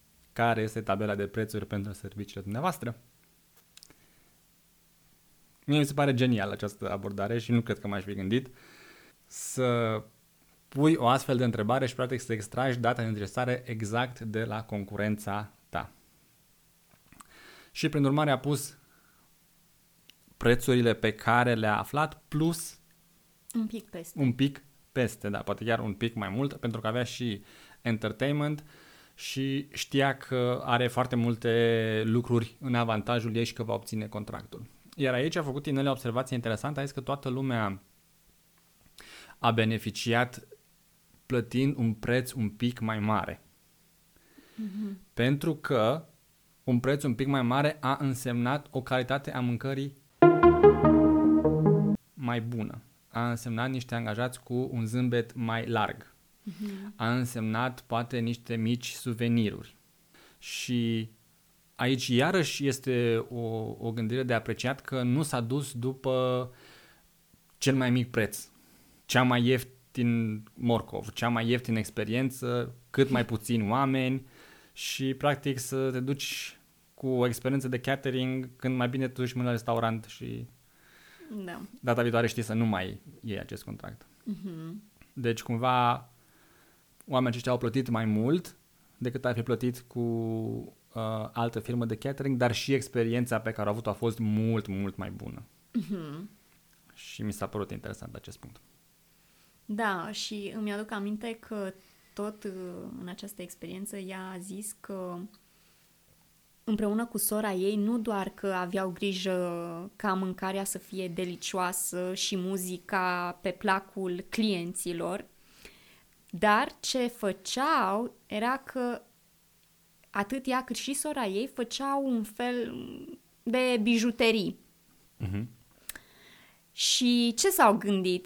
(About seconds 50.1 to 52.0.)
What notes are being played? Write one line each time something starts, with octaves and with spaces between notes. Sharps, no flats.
D#3 F4
D#2 F4
D#2 G#4
D#2 D#4
D#2
D#2
D#3
G#3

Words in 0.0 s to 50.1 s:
care este tabela de prețuri pentru serviciile dumneavoastră? Mie mi se pare genial această abordare și nu cred că m-aș fi gândit să pui o astfel de întrebare și practic să extragi data necesare exact de la concurența ta. Și prin urmare a pus prețurile pe care le-a aflat plus un pic peste. Un pic peste, da, poate chiar un pic mai mult, pentru că avea și entertainment și știa că are foarte multe lucruri în avantajul ei și că va obține contractul. Iar aici a făcut Inele o observație interesantă, a zis că toată lumea a beneficiat plătind un preț un pic mai mare. Mm-hmm. Pentru că un preț un pic mai mare a însemnat o calitate a mâncării